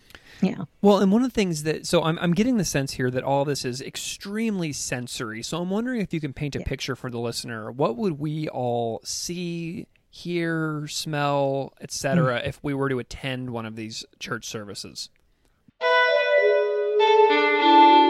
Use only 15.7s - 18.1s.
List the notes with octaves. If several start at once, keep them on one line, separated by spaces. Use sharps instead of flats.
B4 E5
D5
G#4
A4
D4
D4 E4
F#4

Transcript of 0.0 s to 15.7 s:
yeah. Well, and one of the things that so I'm I'm getting the sense here that all this is extremely sensory. So I'm wondering if you can paint a yeah. picture for the listener. What would we all see, hear, smell, etc. Mm. if we were to attend one of these church services?